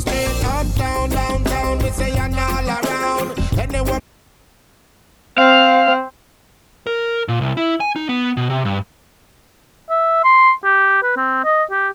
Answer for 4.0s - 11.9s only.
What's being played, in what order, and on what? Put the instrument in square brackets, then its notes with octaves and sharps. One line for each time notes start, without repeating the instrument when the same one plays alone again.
[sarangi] C4 [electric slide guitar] F5
[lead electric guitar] A#4
A#2
C2
E4
G#5
D#4
B3
B2
C3
G2
[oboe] E5
C6
G4
B4
C4
D#5
G4